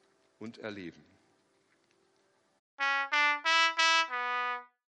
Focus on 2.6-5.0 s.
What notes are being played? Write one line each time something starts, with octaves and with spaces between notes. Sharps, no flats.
C#4
D4
E4
E4
B3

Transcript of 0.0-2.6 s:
und erleben.